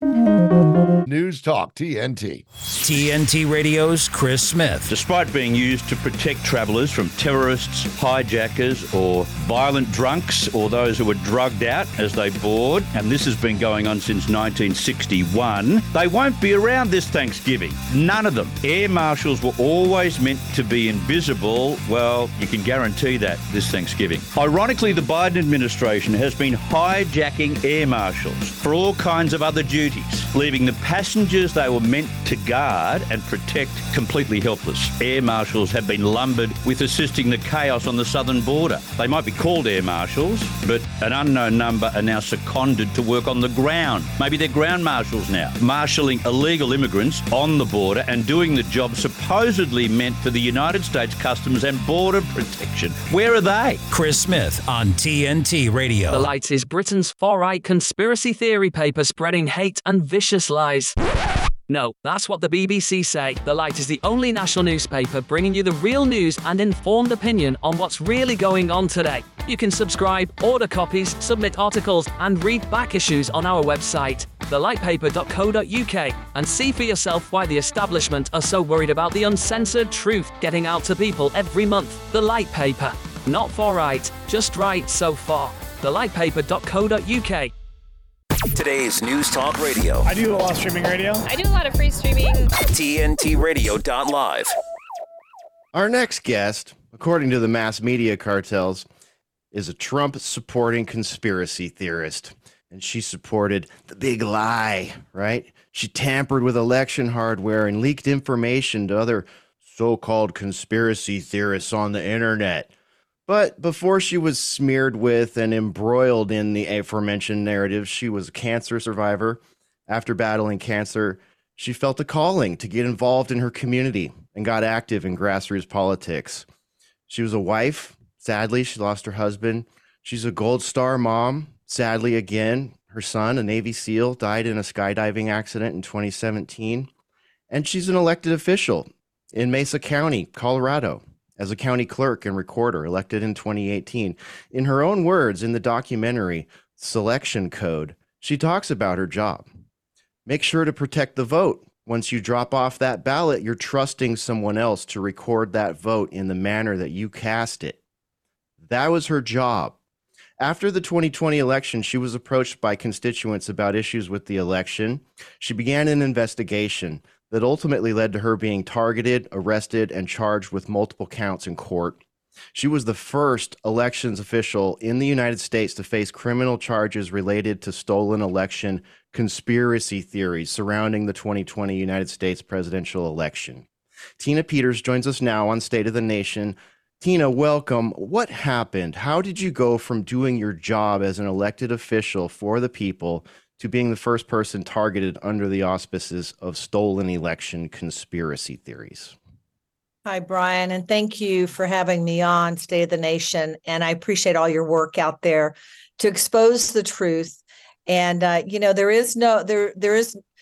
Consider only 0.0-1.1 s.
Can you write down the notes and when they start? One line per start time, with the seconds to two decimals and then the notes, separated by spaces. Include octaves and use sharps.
0.02 C#4 D#4
0.14 A#3
0.26 G#3 D#4
0.38 F3
0.50 F3 F#4
0.63 D#3
0.74 F3 F4
0.87 F3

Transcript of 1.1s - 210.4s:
News Talk TNT. TNT Radio's Chris Smith. Despite being used to protect travellers from terrorists, hijackers, or violent drunks, or those who were drugged out as they board, and this has been going on since 1961, they won't be around this Thanksgiving. None of them. Air marshals were always meant to be invisible. Well, you can guarantee that this Thanksgiving. Ironically, the Biden administration has been hijacking air marshals for all kinds of other duties, leaving the passengers they were meant to guard and protect completely helpless. Air marshals have been lumbered with assisting the chaos on the southern border. They might be called air marshals, but an unknown number are now seconded to work on the ground. Maybe they're ground marshals now, marshalling illegal immigrants on the border and doing the job supposedly meant for the United States Customs and Border Protection. Where are they? Chris Smith on TNT Radio. The Light is Britain's far right conspiracy theory paper spreading hate and vicious lies. No, that's what the BBC say. The Light is the only national newspaper bringing you the real news and informed opinion on what's really going on today. You can subscribe, order copies, submit articles, and read back issues on our website, thelightpaper.co.uk, and see for yourself why the establishment are so worried about the uncensored truth getting out to people every month. The Light Paper. Not for right, just right so far. Thelightpaper.co.uk. Today's News Talk Radio. I do a lot of streaming radio. I do a lot of free streaming. TNTRadio.live. Our next guest, according to the mass media cartels, is a Trump supporting conspiracy theorist. And she supported the big lie, right? She tampered with election hardware and leaked information to other so called conspiracy theorists on the internet. But before she was smeared with and embroiled in the aforementioned narrative, she was a cancer survivor. After battling cancer, she felt a calling to get involved in her community and got active in grassroots politics. She was a wife. Sadly, she lost her husband. She's a Gold Star mom. Sadly, again, her son, a Navy SEAL, died in a skydiving accident in 2017. And she's an elected official in Mesa County, Colorado, as a county clerk and recorder, elected in 2018. In her own words, in the documentary Selection Code, she talks about her job. Make sure to protect the vote. Once you drop off that ballot, you're trusting someone else to record that vote in the manner that you cast it. That was her job. After the 2020 election, she was approached by constituents about issues with the election. She began an investigation that ultimately led to her being targeted, arrested, and charged with multiple counts in court. She was the first elections official in the United States to face criminal charges related to stolen election conspiracy theories surrounding the 2020 United States presidential election. Tina Peters joins us now on State of the Nation. Tina, welcome. What happened? How did you go from doing your job as an elected official for the people to being the first person targeted under the auspices of stolen election conspiracy theories? Hi, Brian, and thank you for having me on State of the Nation. And I appreciate all your work out there to expose the truth. And uh, you know, there is no there there is